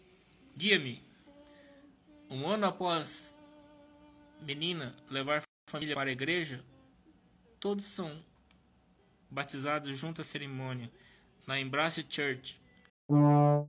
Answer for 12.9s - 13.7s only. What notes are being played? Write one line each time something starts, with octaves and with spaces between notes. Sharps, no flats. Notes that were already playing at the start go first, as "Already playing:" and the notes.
D3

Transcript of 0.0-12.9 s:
Guia-me. Um ano após menina levar família para a igreja, todos são batizados junto à cerimônia na Embrace Church.